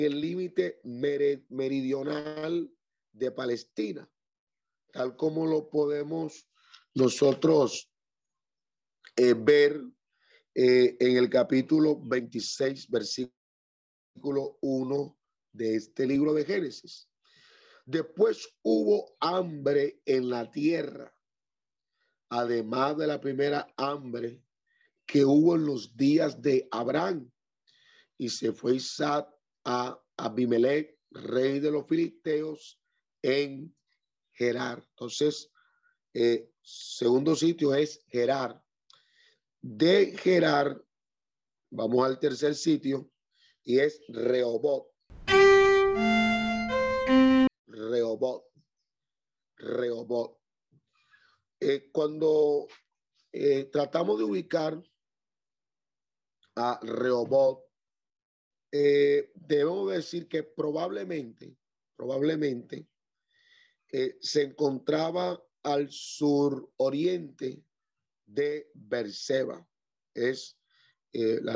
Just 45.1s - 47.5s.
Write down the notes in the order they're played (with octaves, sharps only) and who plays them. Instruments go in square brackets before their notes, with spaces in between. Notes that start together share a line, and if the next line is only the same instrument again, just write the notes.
[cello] G4
A3 F5
C5
C4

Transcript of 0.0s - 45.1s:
el límite meridional de Palestina, tal como lo podemos nosotros eh, ver eh, en el capítulo 26, versículo 1 de este libro de Génesis. Después hubo hambre en la tierra además de la primera hambre que hubo en los días de Abraham. Y se fue Isaac a Abimelech, rey de los filisteos, en Gerar. Entonces, eh, segundo sitio es Gerar. De Gerar, vamos al tercer sitio, y es Rehobot.